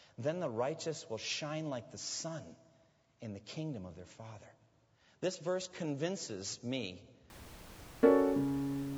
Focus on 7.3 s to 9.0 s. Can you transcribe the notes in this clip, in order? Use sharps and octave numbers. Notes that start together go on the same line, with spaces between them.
C#4 F#4 A4 A#4 C#5 D5
C#3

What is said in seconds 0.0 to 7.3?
Then the righteous will shine like the sun in the kingdom of their Father. This verse convinces me